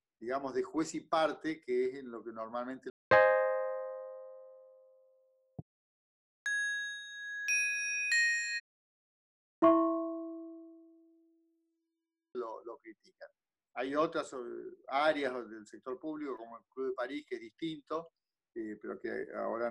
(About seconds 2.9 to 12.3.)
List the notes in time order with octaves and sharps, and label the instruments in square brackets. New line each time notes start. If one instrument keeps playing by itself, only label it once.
[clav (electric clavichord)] C5 D#5 G#5
[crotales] G#6
D#7
A#6
[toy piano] E4 E5 C6 C#6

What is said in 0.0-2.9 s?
digamos, de juez y parte, que es en lo que normalmente